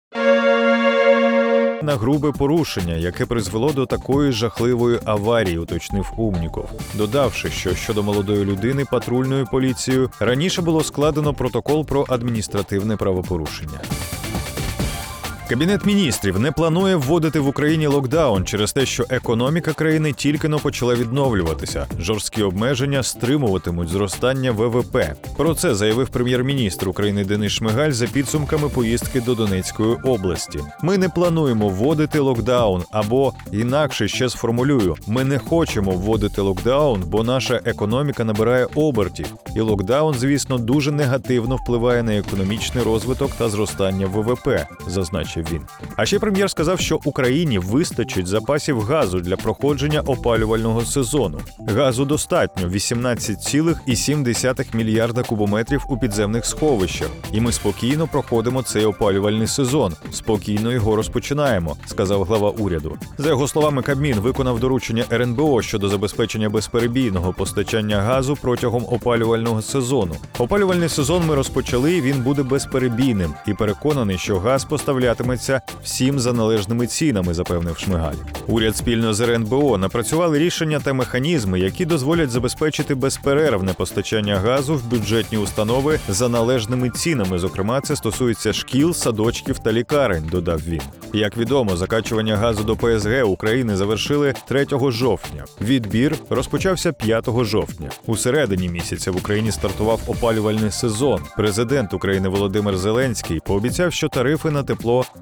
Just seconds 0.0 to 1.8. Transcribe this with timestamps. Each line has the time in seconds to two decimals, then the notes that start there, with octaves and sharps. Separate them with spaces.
0.15 A#3 C#5 F5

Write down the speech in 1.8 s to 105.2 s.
на грубе порушення, яке призвело до такої жахливої аварії, уточнив Умніков, додавши, що щодо молодої людини патрульною поліцією раніше було складено протокол про адміністративне правопорушення. Кабінет міністрів не планує вводити в Україні локдаун через те, що економіка країни тільки-но почала відновлюватися. Жорсткі обмеження стримуватимуть зростання ВВП. Про це заявив прем'єр-міністр України Денис Шмигаль за підсумками поїздки до Донецької області. Ми не плануємо вводити локдаун або інакше ще сформулюю: ми не хочемо вводити локдаун, бо наша економіка набирає обертів, і локдаун, звісно, дуже негативно впливає на економічний розвиток та зростання ВВП, зазначив зазначив він. А ще прем'єр сказав, що Україні вистачить запасів газу для проходження опалювального сезону. Газу достатньо 18,7 мільярда кубометрів у підземних сховищах, і ми спокійно проходимо цей опалювальний сезон. Спокійно його розпочинаємо, сказав глава уряду. За його словами, Кабмін виконав доручення РНБО щодо забезпечення безперебійного постачання газу протягом опалювального сезону. Опалювальний сезон ми розпочали. Він буде безперебійним і переконаний, що газ поставлятиме оплачуватиметься всім за належними цінами, запевнив Шмигаль. Уряд спільно з РНБО напрацювали рішення та механізми, які дозволять забезпечити безперервне постачання газу в бюджетні установи за належними цінами. Зокрема, це стосується шкіл, садочків та лікарень. Додав він. Як відомо, закачування газу до ПСГ України завершили 3 жовтня. Відбір розпочався 5 жовтня. У середині місяця в Україні стартував опалювальний сезон. Президент України Володимир Зеленський пообіцяв, що тарифи на тепло